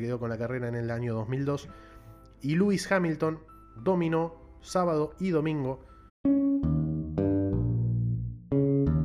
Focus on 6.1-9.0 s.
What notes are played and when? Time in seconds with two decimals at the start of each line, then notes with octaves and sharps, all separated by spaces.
6.25 C#4
6.63 D#2
7.18 G2
7.53 A#1
8.52 C#3
8.87 D#2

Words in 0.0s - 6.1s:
quedó con la carrera en el año 2002. Y Lewis Hamilton dominó sábado y domingo